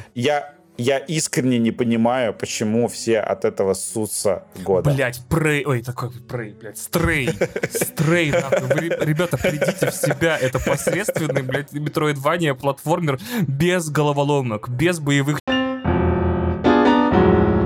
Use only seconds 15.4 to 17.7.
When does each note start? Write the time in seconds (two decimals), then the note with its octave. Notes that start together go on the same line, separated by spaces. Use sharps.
15.47 C4 A6 F7
15.85 E1 F2
16.64 B3 D4 F4 G#4
16.85 B3 D4 A#5
17.11 D1 F2 F#3 G#3 F#4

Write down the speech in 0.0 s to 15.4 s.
я я искренне не понимаю, почему все от этого ссутся года. Блять, прей, ой, такой прей, блять, стрей, стрей, нахуй. ребята, придите в себя, это посредственный, блядь, метроидвания, платформер без головоломок, без боевых